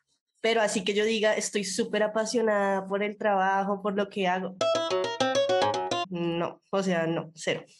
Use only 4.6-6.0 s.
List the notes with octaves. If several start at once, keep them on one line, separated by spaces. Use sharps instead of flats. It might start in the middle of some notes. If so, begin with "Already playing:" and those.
E5
E4
F#3
A#4
C4
C#5
F#4
G#2
F#2
F4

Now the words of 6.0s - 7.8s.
no, o sea, no, cero.